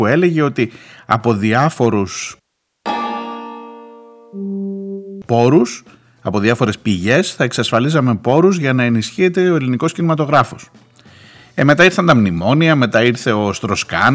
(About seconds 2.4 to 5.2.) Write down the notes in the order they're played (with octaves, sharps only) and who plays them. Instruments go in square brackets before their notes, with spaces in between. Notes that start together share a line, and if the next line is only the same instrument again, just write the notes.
[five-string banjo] A#3 D4 G#5
[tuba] G3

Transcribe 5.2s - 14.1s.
πόρους, από διάφορες πηγές θα εξασφαλίζαμε πόρους για να ενισχύεται ο ελληνικός κινηματογράφος. Ε, μετά ήρθαν τα μνημόνια, μετά ήρθε ο Στροσκάν,